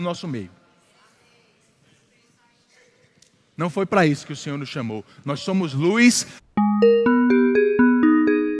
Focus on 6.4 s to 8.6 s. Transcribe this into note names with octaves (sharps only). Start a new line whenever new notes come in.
G#3
A#4
B3
G4
G#4
B3
D#4
G#4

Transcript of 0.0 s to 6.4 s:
no nosso meio. Não foi para isso que o Senhor nos chamou. Nós somos luz